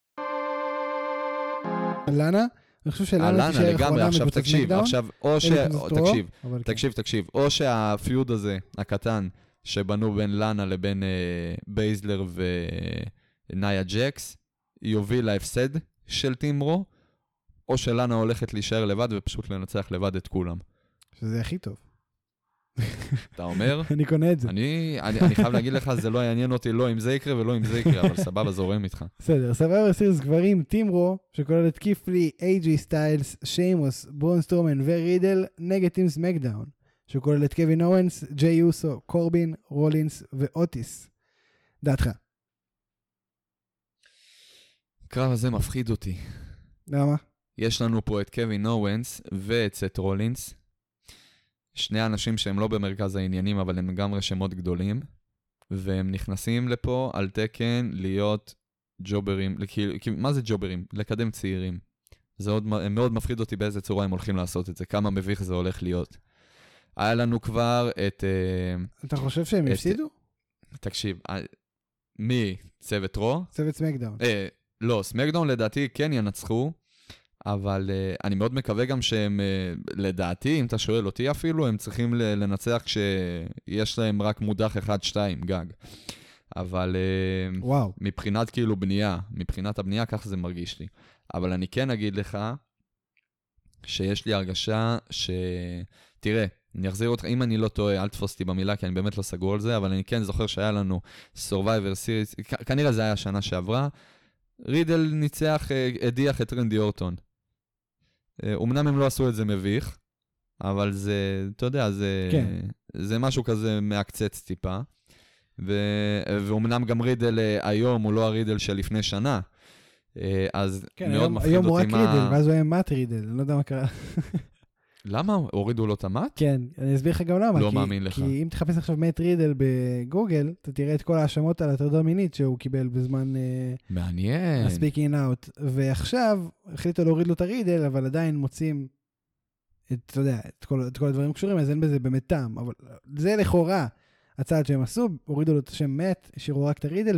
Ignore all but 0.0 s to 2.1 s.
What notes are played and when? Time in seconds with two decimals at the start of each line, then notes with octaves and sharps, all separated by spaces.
0.18 D4 C5
1.64 F3 G#3 C4